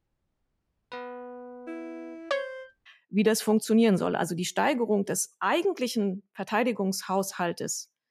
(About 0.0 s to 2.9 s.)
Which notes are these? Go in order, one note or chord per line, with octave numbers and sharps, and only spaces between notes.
B3 B4
E4
C5 C#5 G6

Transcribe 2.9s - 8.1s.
wie das funktionieren soll. Also die Steigerung des eigentlichen Verteidigungshaushaltes